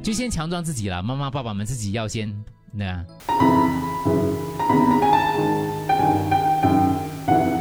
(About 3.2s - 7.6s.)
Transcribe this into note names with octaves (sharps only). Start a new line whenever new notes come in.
A#5
F2 C#3 E3 B5
F#2 C#3 E3
A#5
E2 C3 D#3 B5
A#5
G#5
A5
G#2 D#3
G5
G2 D#3 G#5
G5
F#2 D#3 G5
F2 C3 E3 F#5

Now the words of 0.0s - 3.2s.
就先强壮自己啦，妈妈爸爸们自己要先那